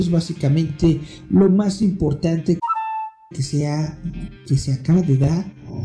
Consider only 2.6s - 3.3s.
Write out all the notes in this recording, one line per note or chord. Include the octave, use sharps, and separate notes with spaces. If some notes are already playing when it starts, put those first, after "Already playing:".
A#5
E6
A5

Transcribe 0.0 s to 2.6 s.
es básicamente lo más importante